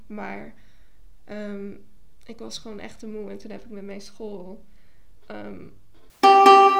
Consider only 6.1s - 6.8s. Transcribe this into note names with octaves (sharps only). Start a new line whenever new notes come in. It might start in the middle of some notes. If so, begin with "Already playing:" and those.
G4
G4